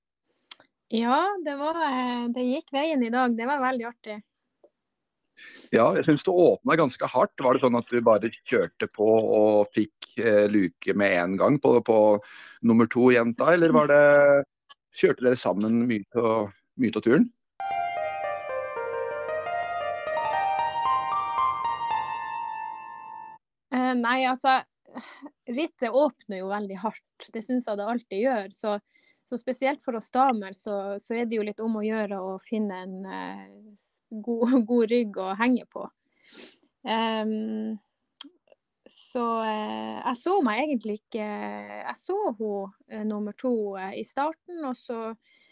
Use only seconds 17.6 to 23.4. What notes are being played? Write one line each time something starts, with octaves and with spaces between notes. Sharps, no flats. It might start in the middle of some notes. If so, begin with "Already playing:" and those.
Already playing: F5 G5
F5
D#5
D5
C5
A#4
C5
D5
D#5
F5
F5
D5
D#5
A#5
A5
G5
A#5
C6
D6
C6
A#5
A5